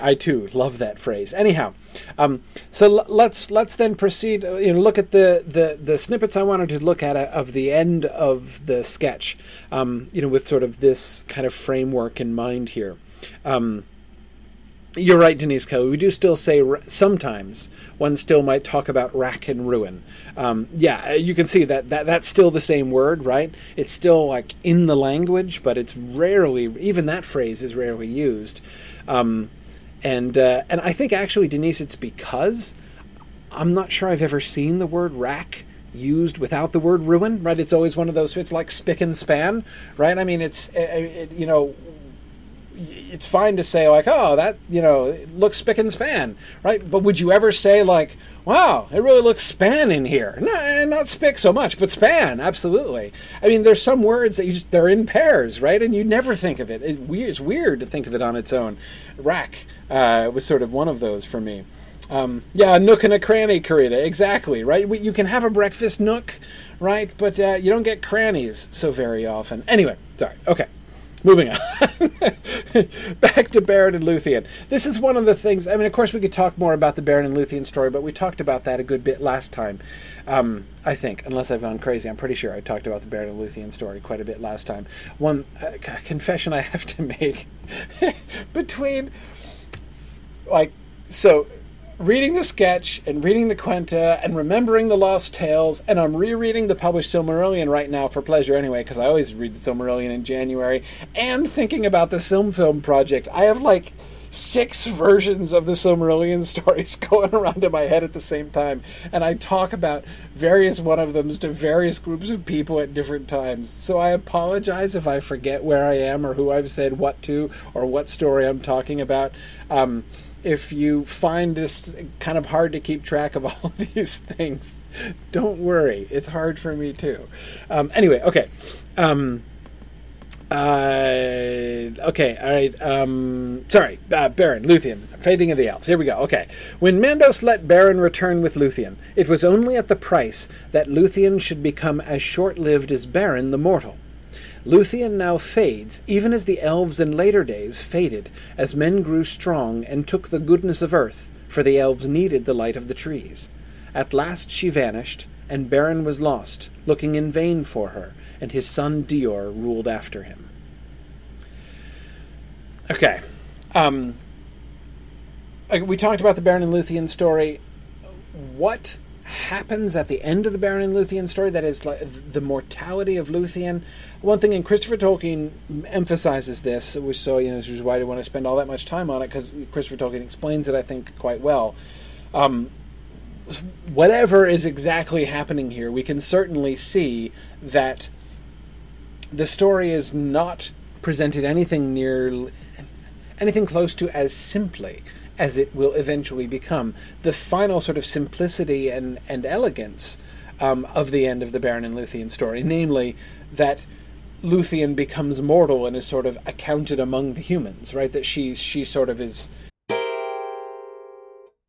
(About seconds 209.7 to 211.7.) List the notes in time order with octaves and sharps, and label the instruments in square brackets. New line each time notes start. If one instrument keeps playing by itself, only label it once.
[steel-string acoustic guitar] G4 G#4 A#4 C5 E5 G5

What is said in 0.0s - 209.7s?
I, too love that phrase. Anyhow, um, so l- let's let's then proceed. Uh, you know, look at the, the, the snippets I wanted to look at uh, of the end of the sketch. Um, you know, with sort of this kind of framework in mind here. Um, you're right, Denise Kelly. We do still say sometimes one still might talk about rack and ruin. Um, yeah, uh, you can see that, that that's still the same word, right? It's still like in the language, but it's rarely even that phrase is rarely used. Um, and uh, and I think actually, Denise, it's because I'm not sure I've ever seen the word wrack used without the word ruin. Right? It's always one of those. It's like spick and span, right? I mean, it's it, you know it's fine to say like, oh, that you know looks spick and span, right? But would you ever say like, wow, it really looks span in here? Not not spick so much, but span, absolutely. I mean, there's some words that you just they're in pairs, right? And you never think of it. It's weird to think of it on its own. Wrack uh, was sort of one of those for me. Um, yeah, a nook and a cranny, Karita. Exactly, right? You can have a breakfast nook, right? But uh, you don't get crannies so very often. Anyway, sorry. Okay. Moving on. Back to Beren and Luthien. This is one of the things. I mean, of course, we could talk more about the Beren and Luthien story, but we talked about that a good bit last time. Um, I think, unless I've gone crazy, I'm pretty sure I talked about the Beren and Luthien story quite a bit last time. One uh, confession I have to make between, like, so reading the sketch and reading the Quenta and remembering the Lost Tales, and I'm rereading the published Silmarillion right now for pleasure anyway, because I always read the Silmarillion in January, and thinking about the Silm Film project. I have like six versions of the Silmarillion stories going around in my head at the same time, and I talk about various one of them to various groups of people at different times. So I apologize if I forget where I am or who I've said what to or what story I'm talking about. Um, if you find this kind of hard to keep track of all these things, don't worry. It's hard for me too. Um, anyway, okay. Um, uh, okay, all right. Um, sorry, uh, Beren, Luthien, Fading of the Elves. Here we go. Okay. When Mandos let Beren return with Luthien, it was only at the price that Luthien should become as short lived as Beren the Mortal. Luthien now fades, even as the elves in later days faded, as men grew strong and took the goodness of earth, for the elves needed the light of the trees. At last she vanished, and Beren was lost, looking in vain for her, and his son Dior ruled after him. Okay. Um, we talked about the Beren and Luthien story. What happens at the end of the Beren and Luthien story, that is like the mortality of Luthien. One thing, and Christopher Tolkien emphasizes this, which so you know, is why I want to spend all that much time on it because Christopher Tolkien explains it, I think, quite well. Um, whatever is exactly happening here, we can certainly see that the story is not presented anything near anything close to as simply as it will eventually become. The final sort of simplicity and, and elegance um, of the end of the Beren and Luthien story, namely that Luthien becomes mortal and is sort of accounted among the humans, right? That she she sort of is